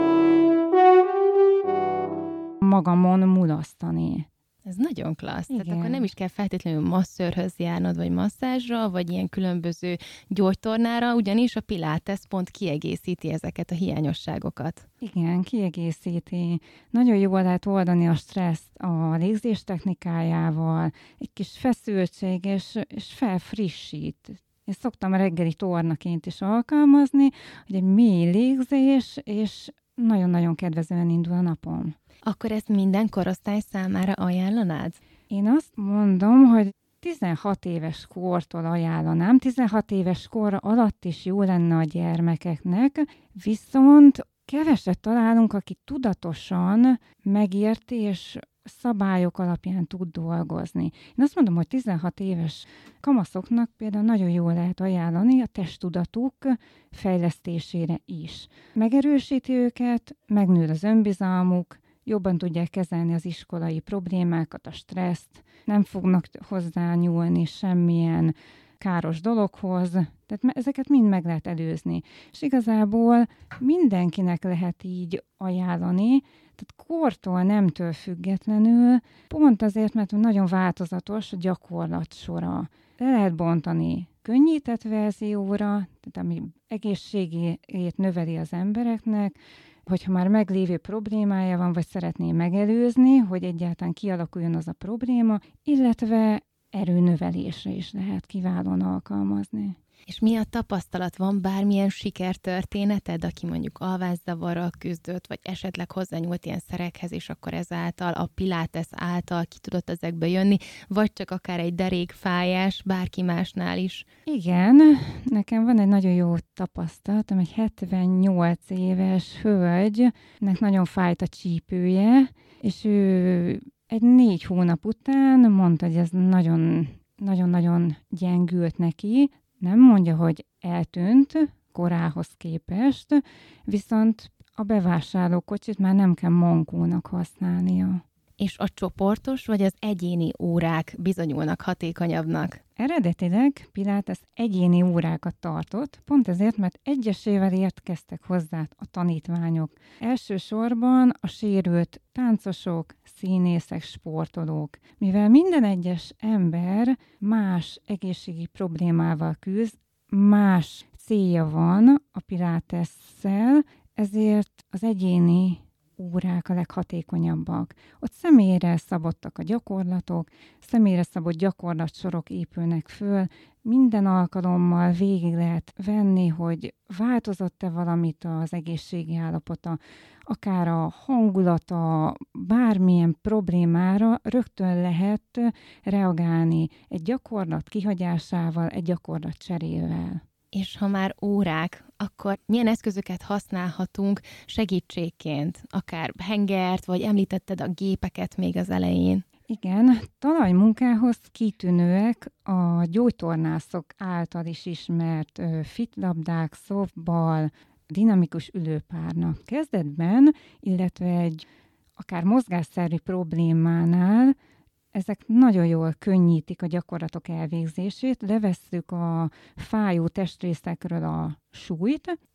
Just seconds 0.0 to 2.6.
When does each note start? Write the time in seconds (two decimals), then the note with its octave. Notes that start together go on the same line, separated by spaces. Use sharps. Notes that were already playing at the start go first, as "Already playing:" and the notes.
Already playing: F#2 D3 E4
0.73 F#4
1.02 G4
1.33 G4
1.62 G2 E3 F#4
2.07 E4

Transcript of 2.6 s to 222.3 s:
magamon mulasztani. Ez nagyon klassz. Igen. Tehát akkor nem is kell feltétlenül masszörhöz járnod, vagy masszázsra, vagy ilyen különböző gyógytornára, ugyanis a Pilates pont kiegészíti ezeket a hiányosságokat. Igen, kiegészíti. Nagyon jól lehet oldani a stresszt a légzés technikájával, egy kis feszültség, és, és felfrissít Én szoktam reggeli tornaként is alkalmazni, hogy egy mély légzés, és nagyon-nagyon kedvezően indul a napom. Akkor ezt minden korosztály számára ajánlanád? Én azt mondom, hogy 16 éves kortól ajánlanám, 16 éves kor alatt is jó lenne a gyermekeknek, viszont keveset találunk, aki tudatosan megérti és szabályok alapján tud dolgozni. Én azt mondom, hogy 16 éves kamaszoknak például nagyon jól lehet ajánlani a testtudatuk fejlesztésére is. Megerősíti őket, megnő az önbizalmuk, jobban tudják kezelni az iskolai problémákat, a stresszt, nem fognak hozzányúlni semmilyen káros dologhoz, tehát ezeket mind meg lehet előzni. És igazából mindenkinek lehet így ajánlani, tehát kortól, nemtől függetlenül, pont azért, mert nagyon változatos a gyakorlat sora. Le lehet bontani könnyített verzióra, tehát ami egészségét növeli az embereknek, hogyha már meglévő problémája van, vagy szeretné megelőzni, hogy egyáltalán kialakuljon az a probléma, illetve erőnövelésre is lehet kiválóan alkalmazni. És mi a tapasztalat? Van bármilyen sikertörténeted, aki mondjuk alvászavarral küzdött, vagy esetleg hozzányúlt ilyen szerekhez, és akkor ezáltal a pilates által ki tudott ezekbe jönni, vagy csak akár egy derékfájás, bárki másnál is? Igen, nekem van egy nagyon jó tapasztalatom, egy 78 éves hölgynek nagyon fájt a csípője, és ő egy négy hónap után mondta, hogy ez nagyon nagyon-nagyon gyengült neki, nem mondja, hogy eltűnt korához képest, viszont a bevásárlókocsit már nem kell mankónak használnia. És a csoportos vagy az egyéni órák bizonyulnak hatékonyabbnak? Eredetileg Pilates egyéni órákat tartott, pont ezért, mert egyesével értkeztek hozzá a tanítványok. Elsősorban a sérült táncosok, színészek, sportolók. Mivel minden egyes ember más egészségi problémával küzd, más célja van a pilátesszel, ezért az egyéni órák a leghatékonyabbak. Ott személyre szabottak a gyakorlatok, személyre szabott gyakorlatsorok épülnek föl, minden alkalommal végig lehet venni, hogy változott-e valamit az egészségi állapota, akár a hangulata, bármilyen problémára rögtön lehet reagálni egy gyakorlat kihagyásával, egy gyakorlat cserével. És ha már órák, akkor milyen eszközöket használhatunk segítségként? Akár hengert, vagy említetted a gépeket még az elején. Igen, talajmunkához kitűnőek a gyógytornászok által is ismert fitlabdák, szoftball, dinamikus ülőpárna. Kezdetben, illetve egy akár mozgásszervi problémánál ezek nagyon jól könnyítik a gyakorlatok elvégzését, levesszük a fájó testrészekről a súlyt,